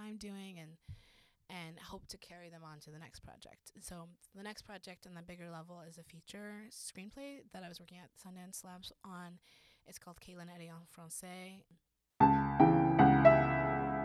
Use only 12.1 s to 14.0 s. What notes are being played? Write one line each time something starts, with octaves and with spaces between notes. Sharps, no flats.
C#2 A5
C#3 E3 G5
C#2 F#5
E5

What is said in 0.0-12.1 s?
I'm doing, and and hope to carry them on to the next project. So the next project on the bigger level is a feature screenplay that I was working at Sundance Labs on. It's called Caitlin Eddie en Français.